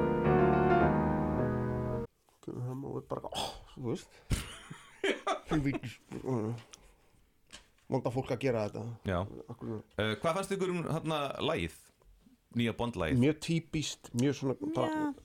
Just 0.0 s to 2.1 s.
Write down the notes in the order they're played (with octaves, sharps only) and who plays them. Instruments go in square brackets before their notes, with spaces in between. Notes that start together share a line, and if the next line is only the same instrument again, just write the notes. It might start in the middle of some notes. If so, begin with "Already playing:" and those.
Already playing: [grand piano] D2 D3 F3 G#3 B3 A#4 B4
D2 D3 F#3 A#3 F#4
F4
F#4
F4
D#2 D#3 G#3 B3 D#4
B2 G#3 B3
A#3